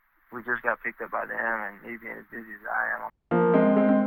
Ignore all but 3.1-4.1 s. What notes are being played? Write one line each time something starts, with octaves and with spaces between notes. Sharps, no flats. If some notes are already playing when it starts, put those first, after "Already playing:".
F3 A#3
G#3 C4
G#3 C4
C4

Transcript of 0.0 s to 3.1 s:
we just got picked up by them, and me being as busy as I am